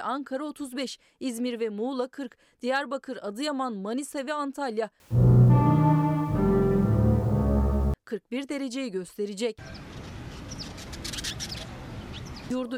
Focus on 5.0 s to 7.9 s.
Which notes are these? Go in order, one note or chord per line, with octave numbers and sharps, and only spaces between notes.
F1 B1
D#3 D4
F1 G3
D2 A2
C#2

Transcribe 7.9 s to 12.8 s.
41 dereceyi gösterecek. Yurdu